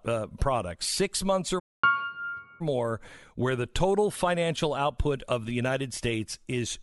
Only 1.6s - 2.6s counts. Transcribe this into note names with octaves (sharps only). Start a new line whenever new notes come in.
C#6 F6